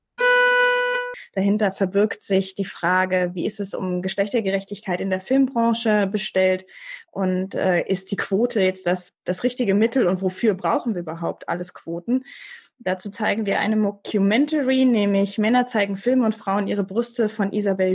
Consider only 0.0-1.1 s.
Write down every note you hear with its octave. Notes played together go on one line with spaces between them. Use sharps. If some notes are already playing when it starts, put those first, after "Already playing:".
B4